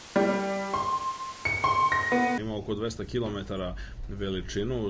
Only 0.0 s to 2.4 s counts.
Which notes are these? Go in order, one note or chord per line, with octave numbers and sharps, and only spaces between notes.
G3
C6
C#7
C6
A#6
B3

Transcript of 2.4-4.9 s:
ima oko 200 km veličinu,